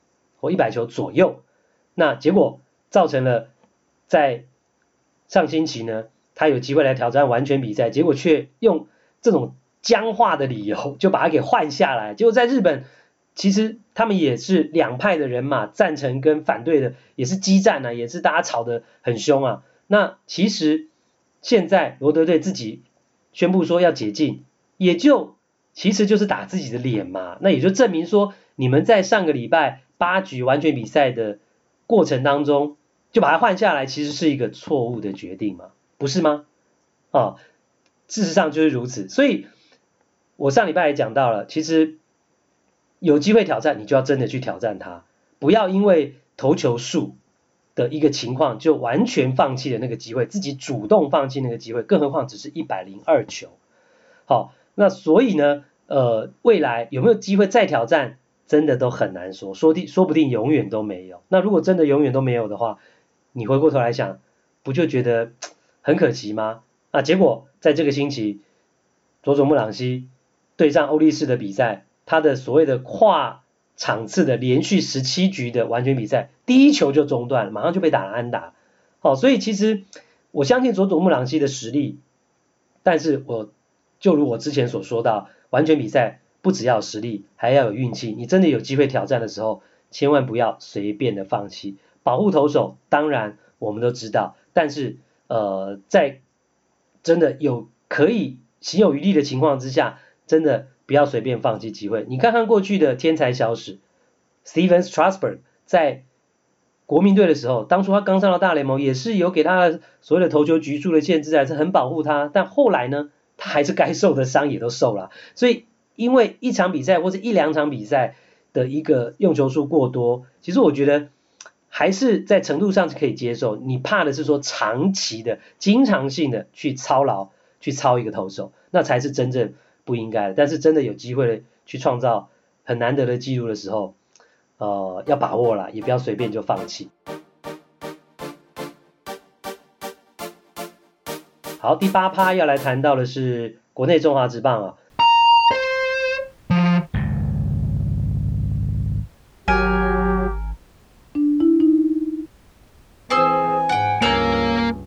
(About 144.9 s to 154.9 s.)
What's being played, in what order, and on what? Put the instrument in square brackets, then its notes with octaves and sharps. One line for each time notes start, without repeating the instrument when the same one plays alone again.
[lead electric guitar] A#5
C5
F3
[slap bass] G#1 C#2 F#2 C3
[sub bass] G#1 [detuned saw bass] F#3 [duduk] G4 [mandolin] A#4 G#5
[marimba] D4
E4
D#4
[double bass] E3 C4 [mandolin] G#4 C5 E6 [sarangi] G#5
[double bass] G#2 [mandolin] F#5 G5
[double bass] C#2 G2 [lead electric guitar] A#3 A#4 [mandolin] C#5 E6 G6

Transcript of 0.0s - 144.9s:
或一百球左右，那结果造成了在上星期呢，他有机会来挑战完全比赛，结果却用这种。僵化的理由就把他给换下来，结果在日本，其实他们也是两派的人马，赞成跟反对的也是激战啊，也是大家吵得很凶啊。那其实现在罗德队自己宣布说要解禁，也就其实就是打自己的脸嘛。那也就证明说，你们在上个礼拜八局完全比赛的过程当中，就把他换下来，其实是一个错误的决定嘛，不是吗？啊，事实上就是如此，所以。我上礼拜也讲到了，其实有机会挑战，你就要真的去挑战它，不要因为投球数的一个情况就完全放弃了那个机会，自己主动放弃那个机会，更何况只是一百零二球。好，那所以呢，呃，未来有没有机会再挑战，真的都很难说，说定说不定永远都没有。那如果真的永远都没有的话，你回过头来想，不就觉得很可惜吗？啊，结果在这个星期，佐佐木朗希对战欧力士的比赛，他的所谓的跨场次的连续十七局的完全比赛，第一球就中断了，马上就被打了安打。好，所以其实我相信佐佐木朗希的实力，但是我就如我之前所说到，完全比赛不只要实力，还要有运气。你真的有机会挑战的时候，千万不要随便的放弃。保护投手，当然我们都知道，但是呃，在真的有可以行有余力的情况之下，真的不要随便放弃机会。你看看过去的天才小史，Steven Strasburg 在 国民队的时候，当初他刚上到大联盟，也是有给他所谓的投球局数的限制，还是很保护他。但后来呢，他还是该受的伤也都受了。所以因为一场比赛或者一两场比赛的一个用球数过多，其实我觉得。还是在程度上是可以接受，你怕的是说长期的、经常性的去操劳、去操一个投手，那才是真正不应该。但是真的有机会去创造很难得的记录的时候，呃，要把握了，也不要随便就放弃。好，第八趴要来谈到的是国内中华职棒啊，